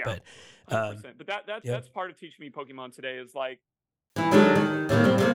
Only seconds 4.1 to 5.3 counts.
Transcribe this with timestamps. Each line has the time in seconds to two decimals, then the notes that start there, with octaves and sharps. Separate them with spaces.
4.16 E3 E4
4.31 D#3 F#3 G#3 D4 G4 A4
4.55 D#3
4.89 A2 C3 D#3 A#3
5.04 G3 C4
5.18 C3 A3 A#3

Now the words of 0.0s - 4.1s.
But um, but that that's yeah. that's part of teaching me Pokemon today is like